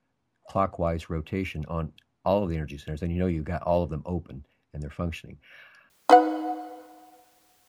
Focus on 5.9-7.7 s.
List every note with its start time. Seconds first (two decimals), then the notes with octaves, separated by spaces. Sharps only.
6.09 D#4 B4 F#5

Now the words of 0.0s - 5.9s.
clockwise rotation on all of the energy centers, and you know you've got all of them open and they're functioning.